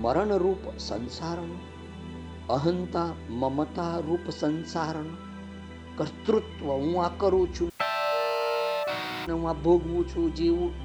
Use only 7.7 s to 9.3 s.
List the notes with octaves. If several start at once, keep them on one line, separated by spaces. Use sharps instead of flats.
D5 E5 F5 G5 A5
A#4
D#4 F#4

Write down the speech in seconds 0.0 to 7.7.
મરણ રૂપ સંસારનો, અહંતા મમતા રૂપ સંસારનો. કર્તૃત્વ હું આ કરું છું